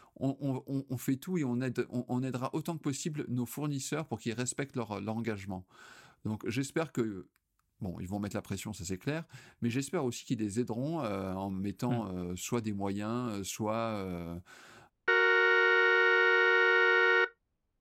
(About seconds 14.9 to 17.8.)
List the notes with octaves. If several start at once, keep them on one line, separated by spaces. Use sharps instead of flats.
F#4 A#4